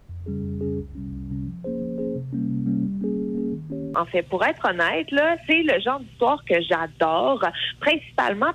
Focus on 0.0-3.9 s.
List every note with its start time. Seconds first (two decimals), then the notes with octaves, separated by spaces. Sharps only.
0.09 F2
0.26 C#3 G3 C#4 G#4
0.44 F2
0.61 C#3 G3 C#4 G#4
0.78 C2
0.95 C3 G3 C#4
1.12 C2
1.30 C3 G3 C#4
1.46 F3
1.64 A#3 C#4 G#4 C5
1.81 F3
1.98 A#3 C#4 G#4 C5
2.16 C3
2.33 G3 A#3 C#4
2.50 C3
2.66 G3 A#3 C#4
2.84 G3
3.01 A#3 C#4 G#4
3.18 G3
3.35 A#3 C#4 G#4
3.52 D#3
3.70 A#3 C#4 G4 C#5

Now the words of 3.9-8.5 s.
en fait. Pour être honnête, c'est le genre d'histoire que j'adore, principalement